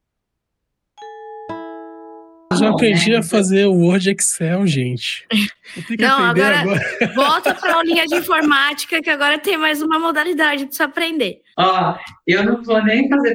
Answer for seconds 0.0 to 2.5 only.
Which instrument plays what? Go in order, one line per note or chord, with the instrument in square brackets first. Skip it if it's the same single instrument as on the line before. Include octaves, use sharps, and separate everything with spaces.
[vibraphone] A4 G#5
[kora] E4